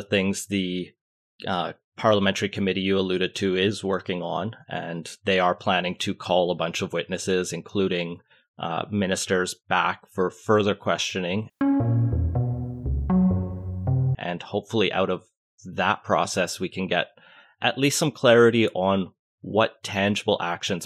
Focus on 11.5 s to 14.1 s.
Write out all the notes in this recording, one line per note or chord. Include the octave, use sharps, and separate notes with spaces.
C#4
A#2
E2
B2
C#2
F#3
F#2
C3